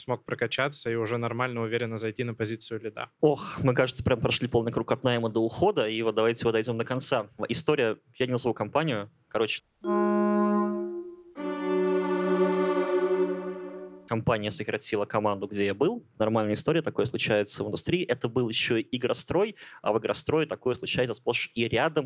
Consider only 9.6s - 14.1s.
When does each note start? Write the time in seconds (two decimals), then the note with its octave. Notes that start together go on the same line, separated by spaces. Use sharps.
9.84 G#3 F4
11.38 F#3 D4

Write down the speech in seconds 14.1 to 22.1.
компания сократила команду, где я был. Нормальная история, такое случается в индустрии. Это был еще игрострой, а в игрострое такое случается сплошь и рядом,